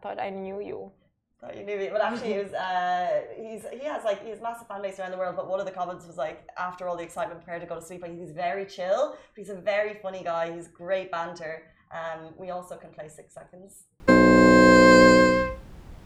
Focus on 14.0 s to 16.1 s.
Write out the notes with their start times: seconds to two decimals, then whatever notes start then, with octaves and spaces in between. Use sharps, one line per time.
14.08 B1 C5